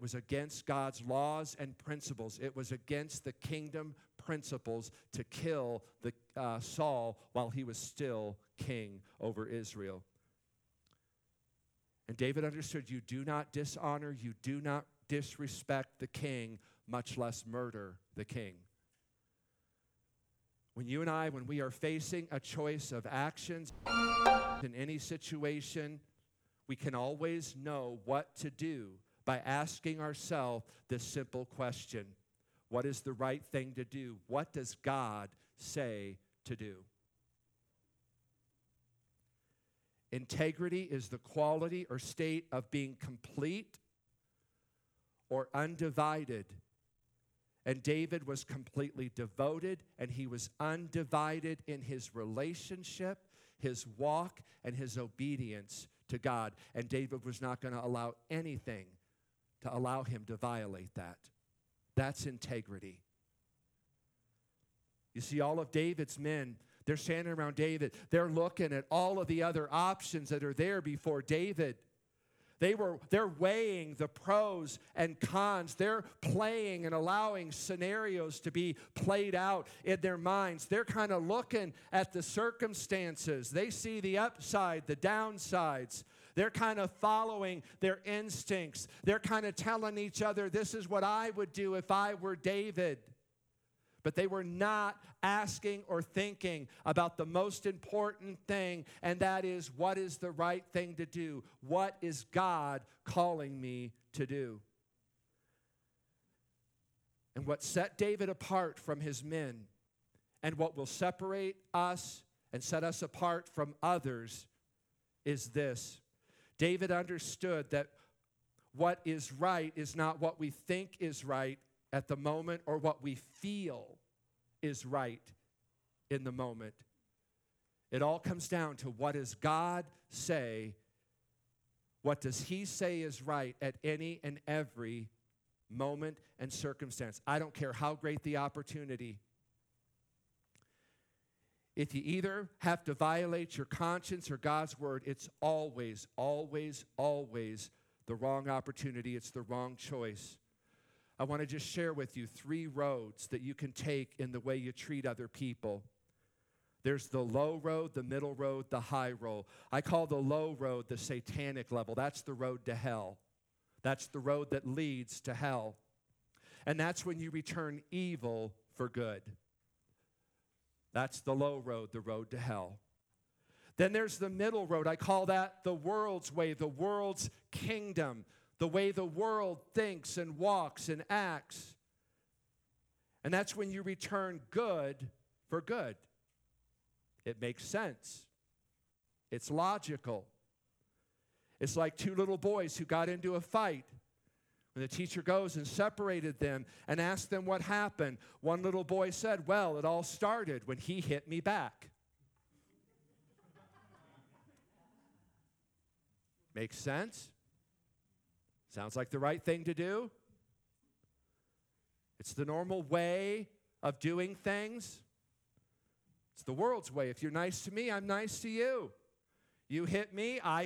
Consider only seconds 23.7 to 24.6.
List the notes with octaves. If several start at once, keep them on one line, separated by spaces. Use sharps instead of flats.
A#3 D6 F6
C5 G5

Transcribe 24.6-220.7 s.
in any situation, we can always know what to do by asking ourselves this simple question What is the right thing to do? What does God say to do? Integrity is the quality or state of being complete or undivided and David was completely devoted and he was undivided in his relationship, his walk, and his obedience to God. And David was not going to allow anything to allow him to violate that. That's integrity. You see, all of David's men, they're standing around David. They're looking at all of the other options that are there before David. They were, they're weighing the pros and cons. They're playing and allowing scenarios to be played out in their minds. They're kind of looking at the circumstances. They see the upside, the downsides. They're kind of following their instincts. They're kind of telling each other, this is what I would do if I were David. But they were not asking or thinking about the most important thing, and that is what is the right thing to do? What is God calling me to do? And what set David apart from his men, and what will separate us and set us apart from others, is this David understood that what is right is not what we think is right at the moment or what we feel is right in the moment. It all comes down to what does God say? What does He say is right at any and every moment and circumstance? I don't care how great the opportunity. If you either have to violate your conscience or God's word, it's always, always, always the wrong opportunity. It's the wrong choice. I want to just share with you three roads that you can take in the way you treat other people. There's the low road, the middle road, the high road. I call the low road the satanic level. That's the road to hell. That's the road that leads to hell. And that's when you return evil for good. That's the low road, the road to hell. Then there's the middle road. I call that the world's way, the world's kingdom the way the world thinks and walks and acts. And that's when you return good for good. It makes sense, it's logical. It's like two little boys who got into a fight. When the teacher goes and separated them and asked them what happened, one little boy said, Well, it all started when he hit me back. Makes sense? Sounds like the right thing to do. It's the normal way of doing things. It's the world's way. If you're nice to me, I'm nice to you. You hit me, I